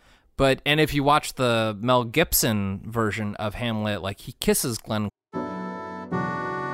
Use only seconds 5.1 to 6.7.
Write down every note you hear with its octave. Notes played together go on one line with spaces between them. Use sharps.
F#2 F#3 B3 D4 E4 A4
F#1 E2 B2 F#3 D4 F#4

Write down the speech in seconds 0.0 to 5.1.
but and if you watch the Mel Gibson version of Hamlet, like he kisses Glenn